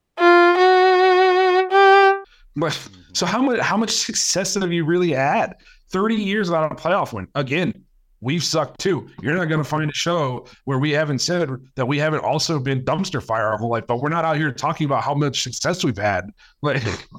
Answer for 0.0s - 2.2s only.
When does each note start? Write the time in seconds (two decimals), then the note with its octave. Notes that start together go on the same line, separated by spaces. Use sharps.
0.19 F4
0.58 F#4
1.72 G4